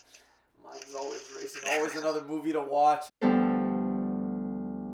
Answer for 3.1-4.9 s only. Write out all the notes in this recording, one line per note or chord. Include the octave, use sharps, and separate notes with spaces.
D2 F3 G3 B3 A4 C5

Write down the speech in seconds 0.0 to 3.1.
Mine's always racing. Always another movie to watch.